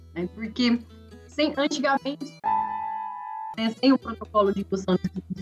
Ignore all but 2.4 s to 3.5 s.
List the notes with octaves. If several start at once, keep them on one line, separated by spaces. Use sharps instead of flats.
G#5 A5 B5